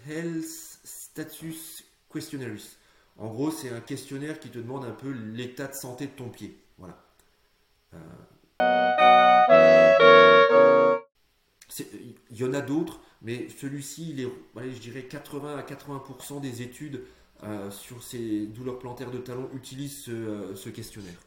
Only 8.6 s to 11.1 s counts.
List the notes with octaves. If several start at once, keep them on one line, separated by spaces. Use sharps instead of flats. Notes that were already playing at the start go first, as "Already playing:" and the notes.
Already playing: A#2 F#3 B3 D#5 F#5
B2 F#3 B3 D#5 F#5
F#2 E3 B3 C#5 E5
F#2 E3 B3 A#4 C#5
C#3 E3 B3 A#4 C#5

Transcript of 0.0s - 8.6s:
Health Status Questionnaire. En gros, c'est un questionnaire qui te demande un peu l'état de santé de ton pied. Voilà. Euh,